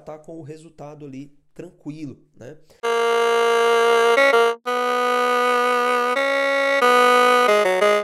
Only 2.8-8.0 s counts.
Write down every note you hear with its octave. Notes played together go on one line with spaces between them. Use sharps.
A#3
C#4
A#3
B3
C#4
B3
G#3
F#3
G#3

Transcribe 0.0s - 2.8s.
está com o resultado ali tranquilo. Né?